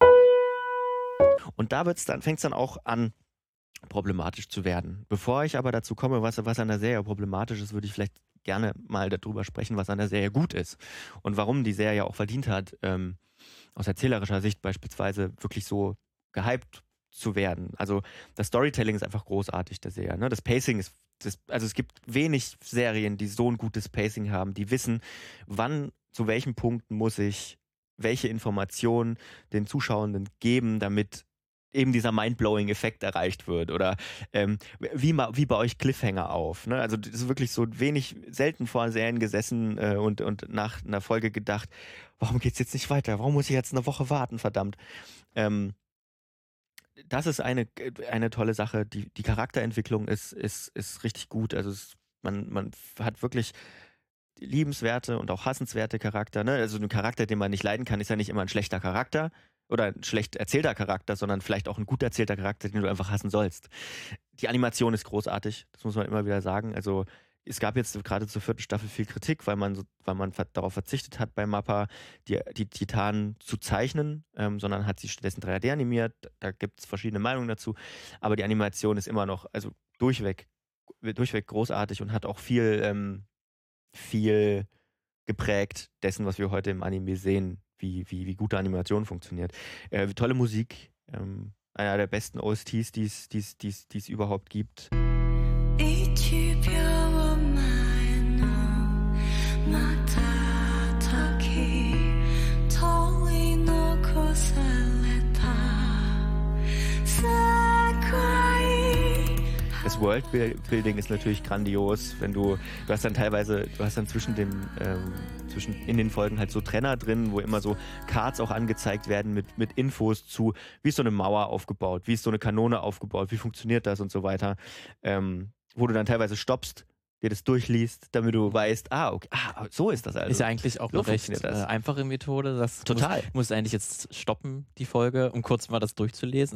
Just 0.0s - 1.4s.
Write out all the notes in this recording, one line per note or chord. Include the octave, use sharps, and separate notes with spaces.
B4
C#5